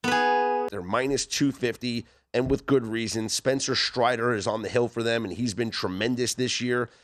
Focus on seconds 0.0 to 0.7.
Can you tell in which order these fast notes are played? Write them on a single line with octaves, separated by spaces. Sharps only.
B3 B4 G#4